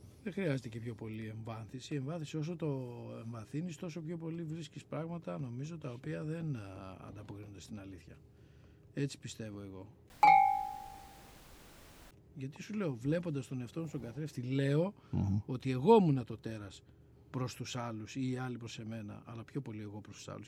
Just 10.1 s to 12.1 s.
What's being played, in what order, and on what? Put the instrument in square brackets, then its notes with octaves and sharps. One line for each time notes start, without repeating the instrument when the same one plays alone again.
[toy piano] G5 G#5